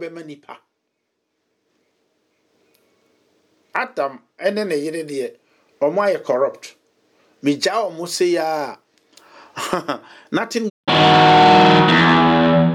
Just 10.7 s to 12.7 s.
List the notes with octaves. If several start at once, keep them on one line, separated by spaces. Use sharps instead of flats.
D#3 F#4
E2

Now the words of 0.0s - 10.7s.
bɛma nipa adam ne ne yere deɛ ɔmo ayɛ corrupt. Megyaa ɔmo se ya nothing